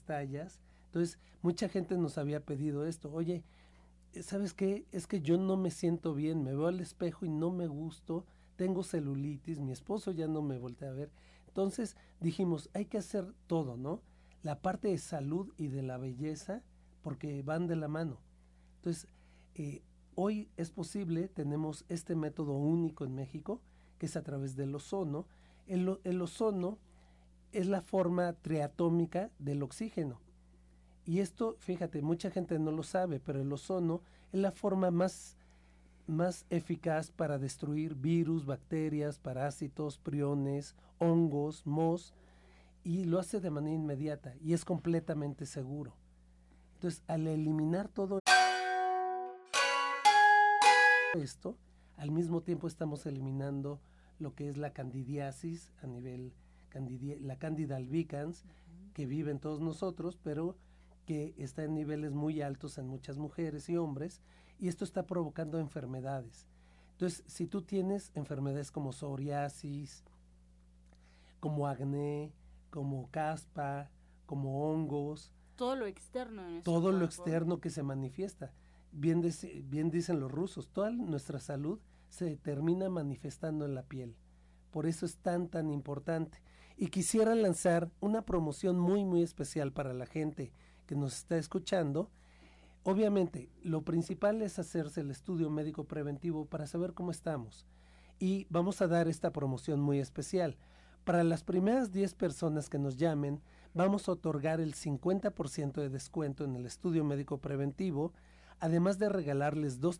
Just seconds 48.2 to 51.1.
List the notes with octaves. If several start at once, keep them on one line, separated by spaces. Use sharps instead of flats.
B3 F#4 D6 G6
C#4 B4 C#5
G#4
G#4 B4 B5